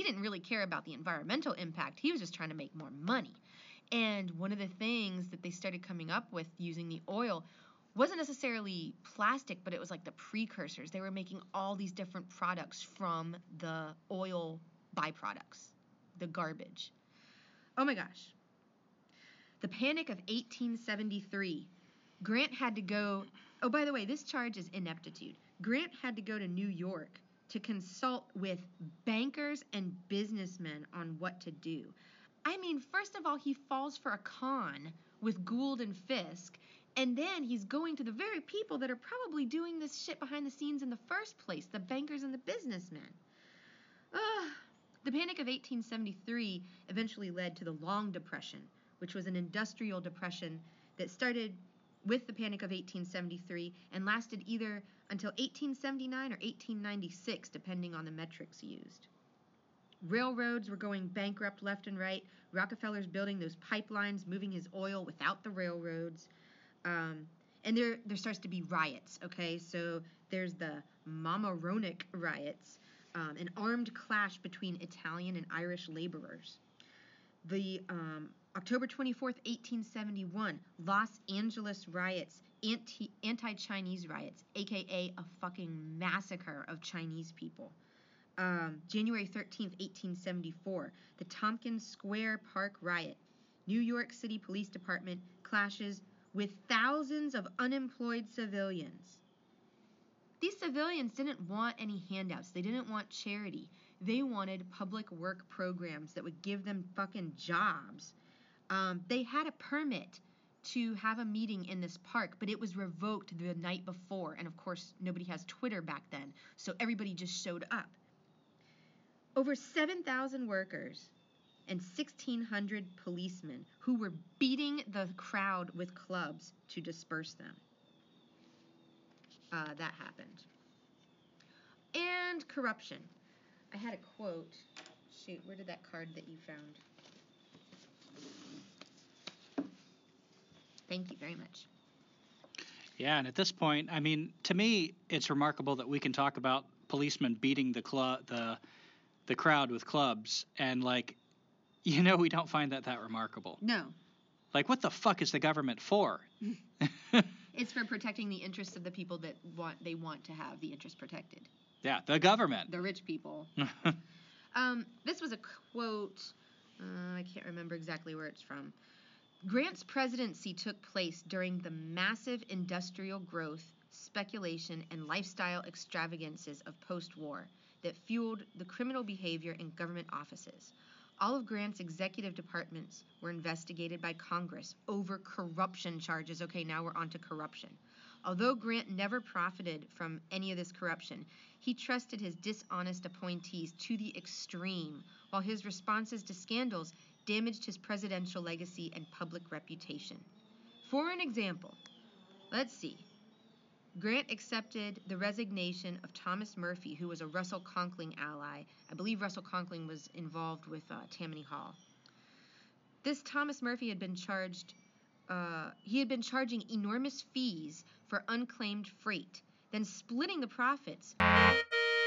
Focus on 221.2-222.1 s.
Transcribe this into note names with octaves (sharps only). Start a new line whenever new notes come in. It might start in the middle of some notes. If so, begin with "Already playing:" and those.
Already playing: F2 F3 G#3
A#4 D#5
A#4 D#5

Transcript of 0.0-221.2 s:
didn't really care about the environmental impact. He was just trying to make more money. And one of the things that they started coming up with using the oil wasn't necessarily plastic, but it was like the precursors. They were making all these different products from the oil byproducts, the garbage. Oh my gosh. The Panic of 1873. Grant had to go. Oh, by the way, this charge is ineptitude. Grant had to go to New York to consult with bankers and businessmen on what to do. I mean, first of all, he falls for a con with Gould and Fisk, And then he's going to the very people that are probably doing this shit behind the scenes in the first place the bankers and the businessmen. Ugh. The Panic of 1873 eventually led to the Long Depression, which was an industrial depression that started with the Panic of 1873 and lasted either until 1879 or 1896, depending on the metrics used. Railroads were going bankrupt left and right. Rockefeller's building those pipelines, moving his oil without the railroads. Um, and there, there starts to be riots, okay? So there's the Mamaroneck riots, um, an armed clash between Italian and Irish laborers. The um, October 24, 1871, Los Angeles riots, anti Chinese riots, aka a fucking massacre of Chinese people. Um, January 13, 1874, the Tompkins Square Park riot. New York City Police Department clashes with thousands of unemployed civilians. These civilians didn't want any handouts. They didn't want charity. They wanted public work programs that would give them fucking jobs. Um, they had a permit to have a meeting in this park, but it was revoked the night before. And of course, nobody has Twitter back then, so everybody just showed up. Over 7,000 workers and 1,600 policemen who were beating the crowd with clubs to disperse them. Uh, that happened. And corruption. I had a quote. Shoot, where did that card that you found? Thank you very much. Yeah, and at this point, I mean, to me, it's remarkable that we can talk about policemen beating the club, the the crowd with clubs, and like, you know, we don't find that that remarkable. No. Like, what the fuck is the government for? it's for protecting the interests of the people that want they want to have the interest protected. Yeah, the government. The rich people. um, this was a quote. Uh, I can't remember exactly where it's from. Grant's presidency took place during the massive industrial growth, speculation, and lifestyle extravagances of post war that fueled the criminal behavior in government offices. All of Grant's executive departments were investigated by Congress over corruption charges. Okay, now we're on to corruption. Although Grant never profited from any of this corruption, he trusted his dishonest appointees to the extreme, while his responses to scandals damaged his presidential legacy and public reputation. For an example, let's see. Grant accepted the resignation of Thomas Murphy, who was a Russell Conkling ally. I believe Russell Conkling was involved with uh, Tammany Hall. This Thomas Murphy had been charged. Uh, he had been charging enormous fees for unclaimed freight, then splitting the profits